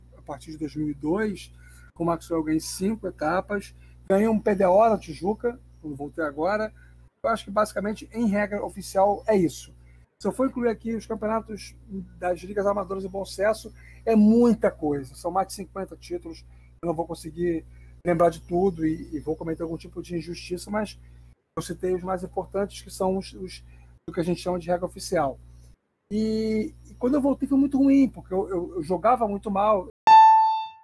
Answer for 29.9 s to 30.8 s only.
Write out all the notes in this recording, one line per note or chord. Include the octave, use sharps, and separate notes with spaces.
A5